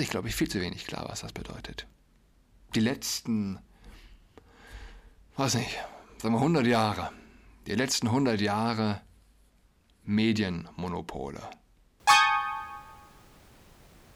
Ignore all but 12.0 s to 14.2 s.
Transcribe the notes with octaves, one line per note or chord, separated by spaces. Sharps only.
G#5 A5 C#6 D#6 G6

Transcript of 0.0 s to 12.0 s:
sich, glaube ich, viel zu wenig klar, was das bedeutet. Die letzten, weiß nicht, sagen wir 100 Jahre, die letzten 100 Jahre Medienmonopole,